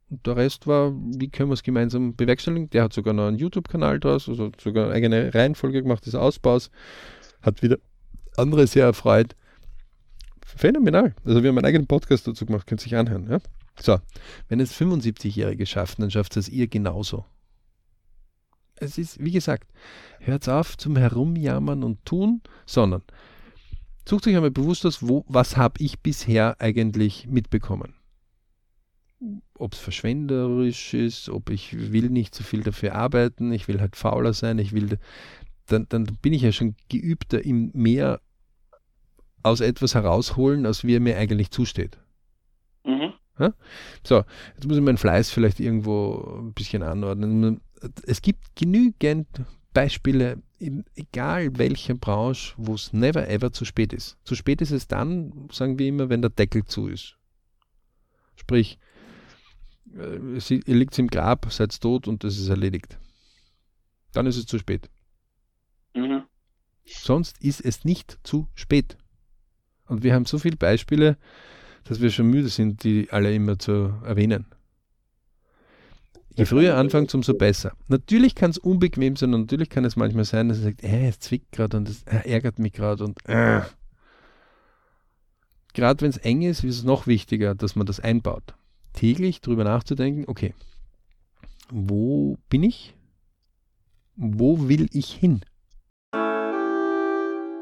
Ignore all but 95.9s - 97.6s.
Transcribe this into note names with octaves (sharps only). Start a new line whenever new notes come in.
A3 C#4 E4
G4